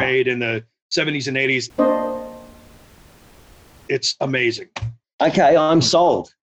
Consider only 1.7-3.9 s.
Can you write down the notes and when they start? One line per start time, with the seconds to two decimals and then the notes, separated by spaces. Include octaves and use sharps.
1.78 A#3 C4 D4 C5 D#5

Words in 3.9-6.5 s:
It's amazing. Okay, I'm sold.